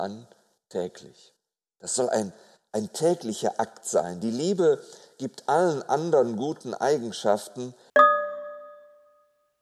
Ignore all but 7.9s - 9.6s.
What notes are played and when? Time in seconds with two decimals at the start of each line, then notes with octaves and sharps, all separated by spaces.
7.96 D5 D#6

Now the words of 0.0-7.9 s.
an täglich. Das soll ein, ein täglicher Akt sein. Die Liebe gibt allen anderen guten Eigenschaften